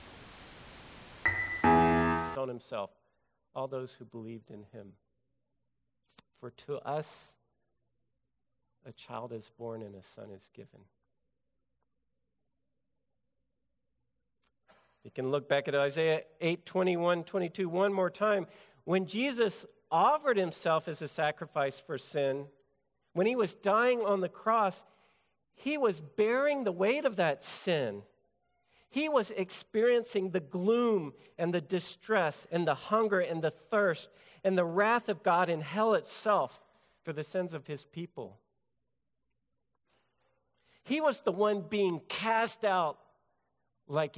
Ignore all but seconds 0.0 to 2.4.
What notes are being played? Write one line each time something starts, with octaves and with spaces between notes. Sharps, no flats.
B6
E2